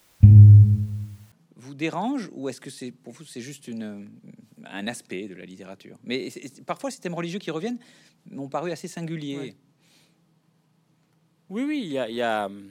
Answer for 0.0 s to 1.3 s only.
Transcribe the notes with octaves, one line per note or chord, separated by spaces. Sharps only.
G#2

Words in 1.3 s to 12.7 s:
vous dérange ou est-ce que c'est pour vous c'est juste un aspect de la littérature? Mais parfois ces thèmes religieux qui reviennent m'ont paru assez singuliers. Oui, oui, il y, a, a,